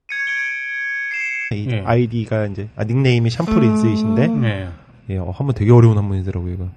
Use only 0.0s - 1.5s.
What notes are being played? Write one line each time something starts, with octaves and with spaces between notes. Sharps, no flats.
G#6 C#7 D#7
G#6 D7 G7
C7 C#7 E7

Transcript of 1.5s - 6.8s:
이 예. 아이디가 이제, 아, 닉네임이 샴푸린스이신데, 음. 네. 예, 어, 한문 되게 어려운 한문이더라고요, 이거.